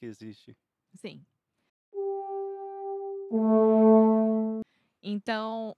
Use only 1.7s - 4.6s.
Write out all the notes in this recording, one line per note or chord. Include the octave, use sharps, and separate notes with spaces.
G4
A3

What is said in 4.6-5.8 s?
Então,